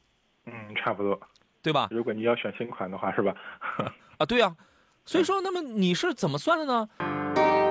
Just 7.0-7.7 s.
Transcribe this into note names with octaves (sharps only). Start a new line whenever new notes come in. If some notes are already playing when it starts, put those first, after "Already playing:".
Already playing: G2 D3 F3
D#4 G4